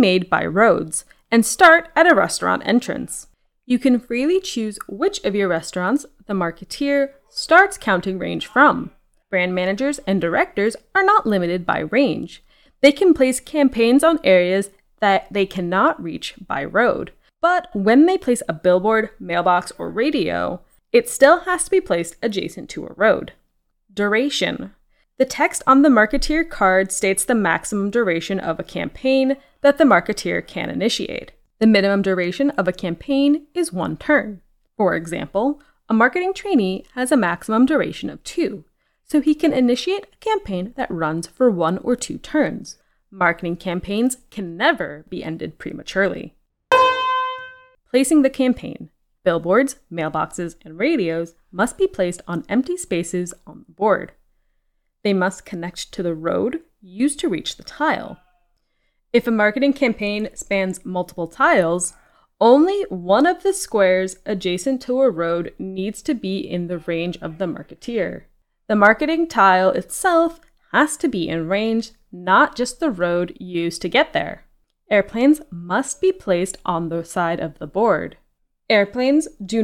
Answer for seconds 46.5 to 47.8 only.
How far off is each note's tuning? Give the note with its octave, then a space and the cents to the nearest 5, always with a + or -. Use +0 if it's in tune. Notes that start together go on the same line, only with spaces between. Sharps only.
C5 -35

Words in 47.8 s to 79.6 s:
Placing the campaign. Billboards, mailboxes, and radios must be placed on empty spaces on the board. They must connect to the road used to reach the tile. If a marketing campaign spans multiple tiles, only one of the squares adjacent to a road needs to be in the range of the marketeer. The marketing tile itself has to be in range, not just the road used to get there. Airplanes must be placed on the side of the board. Airplanes do